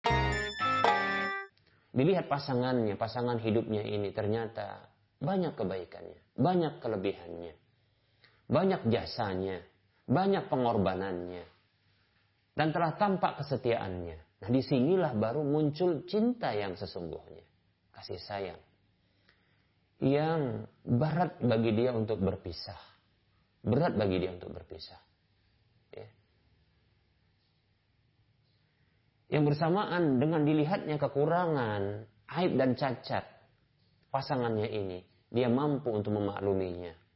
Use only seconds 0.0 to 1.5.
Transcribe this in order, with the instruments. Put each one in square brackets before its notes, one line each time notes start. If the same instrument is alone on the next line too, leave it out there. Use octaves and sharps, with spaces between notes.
[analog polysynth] C2 A#5 [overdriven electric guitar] G#3 [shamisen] A#3
[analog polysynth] A6
[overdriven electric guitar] G#2 C4 [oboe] E6
[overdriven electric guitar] G3 C#4 [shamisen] A#3 G#4 [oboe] G4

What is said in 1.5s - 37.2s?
dilihat pasangannya, pasangan hidupnya ini ternyata banyak kebaikannya, banyak kelebihannya, banyak jasanya, banyak pengorbanannya, dan telah tampak kesetiaannya. Nah, di sinilah baru muncul cinta yang sesungguhnya kasih sayang yang berat bagi dia untuk berpisah. Berat bagi dia untuk berpisah. Ya. Yang bersamaan dengan dilihatnya kekurangan, aib dan cacat pasangannya ini, dia mampu untuk memakluminya.